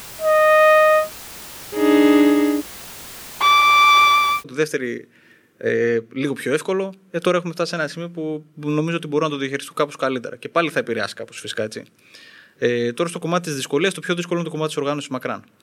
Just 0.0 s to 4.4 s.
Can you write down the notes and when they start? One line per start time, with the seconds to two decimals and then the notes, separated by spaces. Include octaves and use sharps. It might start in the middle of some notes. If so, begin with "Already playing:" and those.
0.22 D#5
1.76 D4 D#4 G#4
3.42 D6